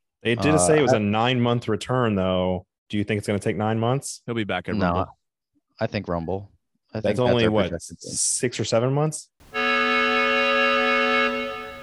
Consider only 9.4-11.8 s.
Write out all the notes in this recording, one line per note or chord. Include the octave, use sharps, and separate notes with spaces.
B3 A4 C#5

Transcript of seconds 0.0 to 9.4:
They did Uh, say it was a nine month return, though. Do you think it's going to take nine months? He'll be back at No, Rumble. I think Rumble. I That's think only our what six or seven months.